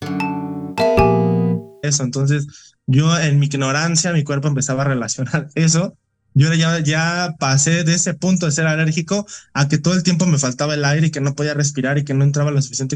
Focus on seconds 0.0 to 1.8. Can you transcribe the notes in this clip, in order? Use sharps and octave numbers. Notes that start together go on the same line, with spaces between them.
F#2 D3
A5
A#3 B3 G#4 E5 A5
A#2 F3 G4 G#5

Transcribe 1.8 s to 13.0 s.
eso, entonces yo en mi ignorancia, mi cuerpo empezaba a relacionar eso. Yo ya, ya pasé de ese punto de ser alérgico a que todo el tiempo me faltaba el aire y que no podía respirar y que no entraba la suficiente